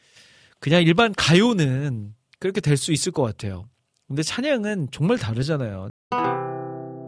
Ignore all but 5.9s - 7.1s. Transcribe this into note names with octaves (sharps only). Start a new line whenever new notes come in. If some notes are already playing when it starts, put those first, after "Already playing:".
B3
E3
C3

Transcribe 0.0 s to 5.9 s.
그냥 일반 가요는 그렇게 될수 있을 것 같아요. 근데 찬양은 정말 다르잖아요.